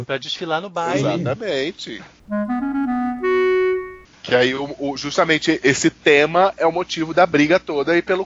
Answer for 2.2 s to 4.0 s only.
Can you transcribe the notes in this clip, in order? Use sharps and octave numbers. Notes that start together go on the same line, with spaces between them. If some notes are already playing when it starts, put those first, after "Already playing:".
G#3
B3
C#4
C#4
B3
F#4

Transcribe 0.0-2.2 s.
pra desfilar no baile. Exatamente.